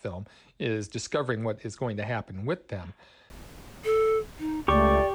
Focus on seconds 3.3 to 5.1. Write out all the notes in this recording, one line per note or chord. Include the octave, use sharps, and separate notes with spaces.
A4
D#4
C#2 A3 G4 D5 C#6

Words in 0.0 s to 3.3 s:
film is discovering what is going to happen with them.